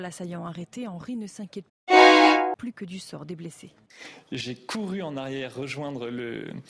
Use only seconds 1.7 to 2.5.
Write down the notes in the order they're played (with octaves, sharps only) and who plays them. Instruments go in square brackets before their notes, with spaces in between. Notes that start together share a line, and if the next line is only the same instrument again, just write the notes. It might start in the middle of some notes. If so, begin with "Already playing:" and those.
[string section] D#4 F#4 [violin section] F4 B4 F5 G#5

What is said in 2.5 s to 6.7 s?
plus que du sort des blessés. J'ai couru en arrière rejoindre le,